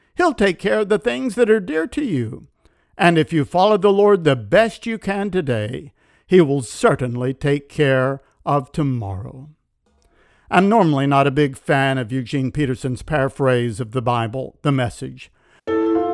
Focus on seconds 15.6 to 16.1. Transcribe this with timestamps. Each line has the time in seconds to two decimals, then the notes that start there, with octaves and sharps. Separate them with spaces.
15.67 E4 A4
15.86 E4
15.95 F4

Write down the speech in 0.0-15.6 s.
He'll take care of the things that are dear to you. And if you follow the Lord the best you can today, He will certainly take care of tomorrow. I'm normally not a big fan of Eugene Peterson's paraphrase of the Bible, The Message.